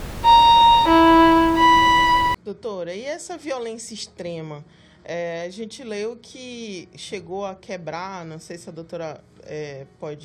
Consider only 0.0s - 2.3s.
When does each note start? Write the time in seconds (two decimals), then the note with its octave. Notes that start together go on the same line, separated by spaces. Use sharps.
0.25 A#5
0.88 E4
1.56 B5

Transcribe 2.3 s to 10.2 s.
Doutora, e essa violência extrema? É, a gente leu que chegou a quebrar, não sei se a doutora é, pode